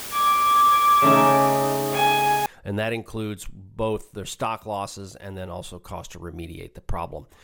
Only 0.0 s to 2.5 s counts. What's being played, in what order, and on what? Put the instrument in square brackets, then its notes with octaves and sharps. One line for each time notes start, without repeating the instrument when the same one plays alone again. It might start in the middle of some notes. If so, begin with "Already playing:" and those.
[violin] D6 G#6
[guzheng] C#3 A3 D#4
[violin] G#5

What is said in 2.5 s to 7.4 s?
and that includes both their stock losses and then also cost to remediate the problem.